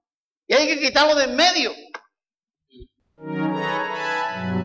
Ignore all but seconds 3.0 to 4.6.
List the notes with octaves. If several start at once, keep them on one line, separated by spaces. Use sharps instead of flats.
D#3 F#3 C#4 D#4 A#4
G#4 A4 B4 C#5 A#5
B4 E5 G#5 A5 B5
G2 B2 F#3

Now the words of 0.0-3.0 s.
Y hay que quitarlo de en medio.